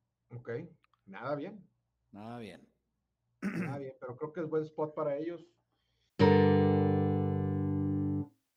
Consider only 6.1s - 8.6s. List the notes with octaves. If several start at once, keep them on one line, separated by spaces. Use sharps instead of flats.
G2 D3 G3 A#4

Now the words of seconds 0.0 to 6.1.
Ok, nada bien. Nada bien. Nada bien, pero creo que es buen spot para ellos.